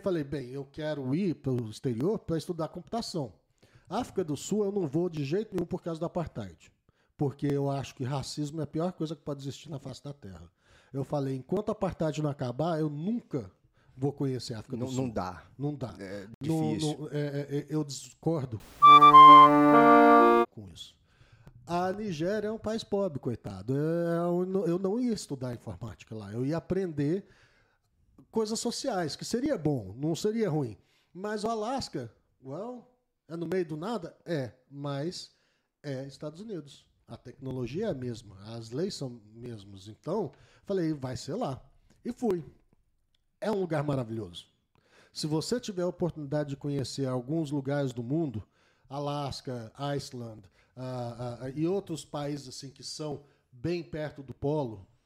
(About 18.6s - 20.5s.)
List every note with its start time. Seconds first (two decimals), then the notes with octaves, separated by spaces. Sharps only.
18.82 D3 D6
19.01 D6
19.13 C6
19.28 D4
19.71 A#3
20.17 F4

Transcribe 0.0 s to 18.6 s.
falei, bem, eu quero ir para o exterior para estudar computação. África do Sul eu não vou de jeito nenhum por causa do apartheid porque eu acho que racismo é a pior coisa que pode existir na face da Terra. Eu falei, enquanto a apartheid não acabar, eu nunca vou conhecer a África não, do Sul. Não dá. Não dá. É difícil. Não, não, é, é, eu discordo